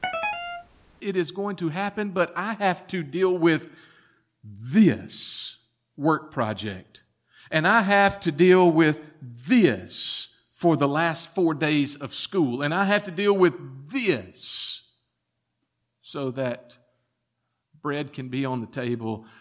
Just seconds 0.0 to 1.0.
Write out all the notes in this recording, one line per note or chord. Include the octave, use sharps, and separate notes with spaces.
F#5
E5
G#5
F5